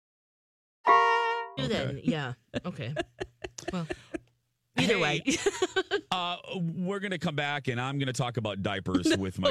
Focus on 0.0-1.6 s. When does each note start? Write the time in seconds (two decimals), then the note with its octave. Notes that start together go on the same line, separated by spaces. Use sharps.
0.87 G4 A#4 F5 B5